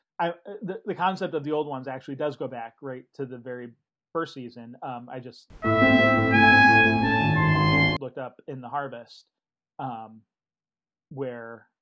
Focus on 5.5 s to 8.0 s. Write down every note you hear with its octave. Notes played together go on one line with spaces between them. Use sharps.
A2 E5
C4
C4
A2
A2 G#5
C4
A2
A2
C#4 A5
G#1
G#1 C6
G#1
C#4